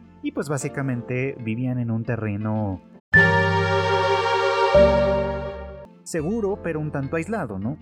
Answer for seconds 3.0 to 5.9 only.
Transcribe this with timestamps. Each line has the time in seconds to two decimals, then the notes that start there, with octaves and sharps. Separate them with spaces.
3.14 G2 E3 F3 G4 A#4 C#5 A6
4.74 C#2 F#3 A#3 D5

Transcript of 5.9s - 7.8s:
seguro pero un tanto aislado, ¿no?